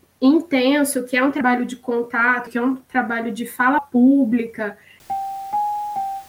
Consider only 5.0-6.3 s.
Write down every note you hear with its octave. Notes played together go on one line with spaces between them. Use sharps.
G5
G#5
G5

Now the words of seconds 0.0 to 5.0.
intenso, que é um trabalho de contato, que é um trabalho de fala pública,